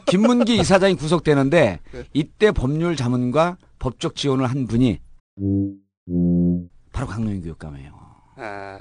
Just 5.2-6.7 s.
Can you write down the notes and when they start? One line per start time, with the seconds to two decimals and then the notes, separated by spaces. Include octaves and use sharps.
5.39 G2
6.09 F2